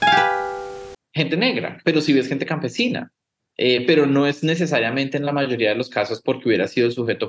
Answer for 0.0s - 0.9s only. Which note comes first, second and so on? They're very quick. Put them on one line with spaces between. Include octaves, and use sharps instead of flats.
G#5 F5 G4 B4